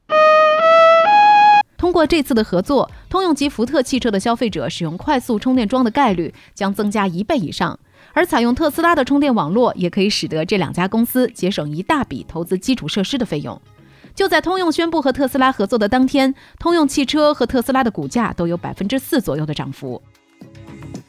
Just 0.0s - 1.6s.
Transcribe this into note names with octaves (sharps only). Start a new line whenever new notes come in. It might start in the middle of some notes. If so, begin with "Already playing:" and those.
D#5
E5
G#5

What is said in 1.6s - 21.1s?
通过这次的合作，通用及福特汽车的消费者使用快速充电桩的概率将增加一倍以上，而采用特斯拉的充电网络也可以使得这两家公司节省一大笔投资基础设施的费用。就在通用宣布和特斯拉合作的当天，通用汽车和特斯拉的股价都有百分之四左右的涨幅。